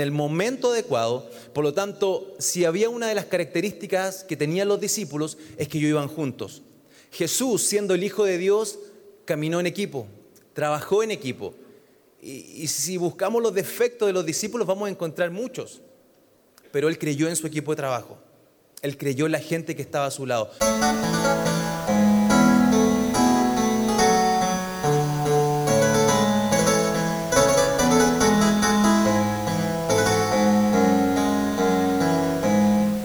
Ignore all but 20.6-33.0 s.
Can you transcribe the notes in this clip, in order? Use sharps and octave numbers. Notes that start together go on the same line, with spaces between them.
A3 C#5 E5
D4 F#4
E3
D4
C#4
E3 D4
G#2
E2 C#4 E4
A3
B2 E4 G#4
A3
G#4
F#3 F#4 A4
F#3
D3
D3
A2 C#5
B4
A4
G#3 G#4 B4
E3 C#5
B4
A4 C#5
E3
B4
C#3 A4 C#5
C#5
B4 D5
E2 B4 D5
A4
G#4 B4
G#3 F#4 A4
E4 G#4
G#3 F#4 A4
E4 G#4
G#2
E3
G#2 A4
B4
F#4 A4
G#2
F#2
G#3
F#2
E3
G#2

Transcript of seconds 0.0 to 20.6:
el momento adecuado. Por lo tanto, si había una de las características que tenían los discípulos es que ellos iban juntos. Jesús, siendo el Hijo de Dios, caminó en equipo, trabajó en equipo. Y, si buscamos los defectos de los discípulos vamos a encontrar muchos. Pero Él creyó en su equipo de trabajo. Él creyó en la gente que estaba a su lado.